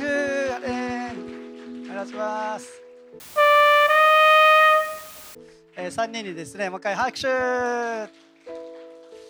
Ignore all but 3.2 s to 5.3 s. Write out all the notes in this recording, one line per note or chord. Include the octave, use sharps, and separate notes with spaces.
D5
D#5